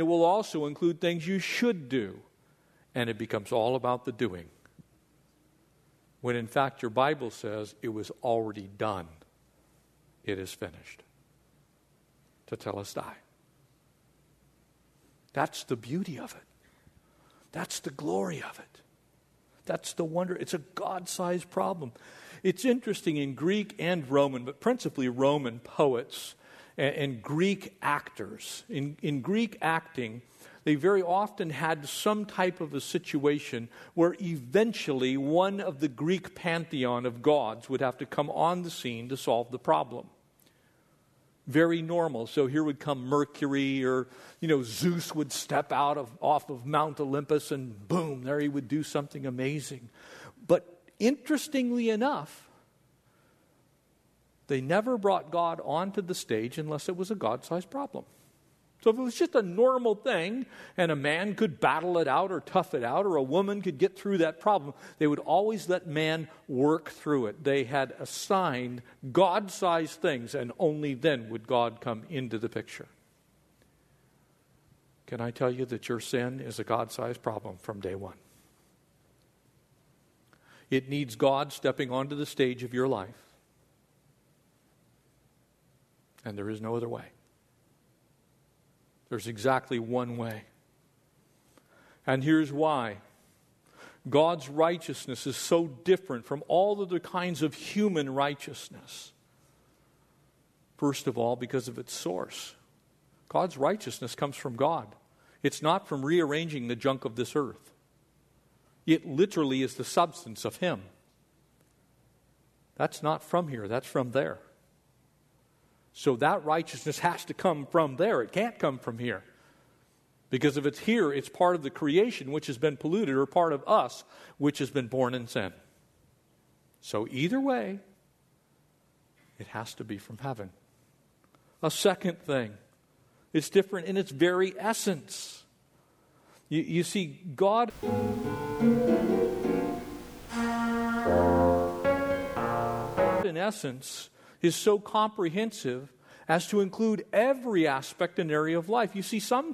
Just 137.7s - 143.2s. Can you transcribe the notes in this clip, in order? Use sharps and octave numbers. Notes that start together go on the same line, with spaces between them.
G#2 A3 B3 G#4
D3
C#3 A#3 B4
F#3 A3 D4 E4 F4
F#4 G4 A#4
F3 B3 C#4 D4
A#3
F2
C#4 C#5
C5
A#2 D3
A2 F#3 G#3 B4 C#5